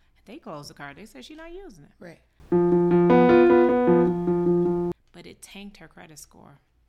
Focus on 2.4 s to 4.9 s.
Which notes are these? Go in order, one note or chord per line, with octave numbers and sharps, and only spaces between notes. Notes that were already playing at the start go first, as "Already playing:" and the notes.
F3
F3
F3
B3
F4
B3
B3
F3
F3
F3
F3
F3